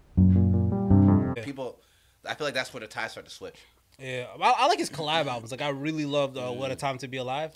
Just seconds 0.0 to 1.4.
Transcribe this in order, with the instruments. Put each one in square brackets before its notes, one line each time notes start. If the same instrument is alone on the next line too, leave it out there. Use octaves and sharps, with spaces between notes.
[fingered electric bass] F#2 [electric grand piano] A#2
[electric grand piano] A#2
A#2
G3
[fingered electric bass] G2 [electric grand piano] C3
[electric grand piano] F2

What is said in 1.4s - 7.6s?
but people, I feel like that's where the ties start to switch. Yeah, I, I like his collab albums. Like I really loved uh, "What a Time to Be Alive." Mm.